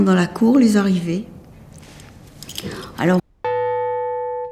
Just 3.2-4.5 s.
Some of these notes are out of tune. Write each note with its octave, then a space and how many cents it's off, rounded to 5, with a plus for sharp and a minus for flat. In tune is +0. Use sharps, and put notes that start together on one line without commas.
B4 +0 A5 -10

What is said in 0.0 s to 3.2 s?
dans la cour les arrivées. Alors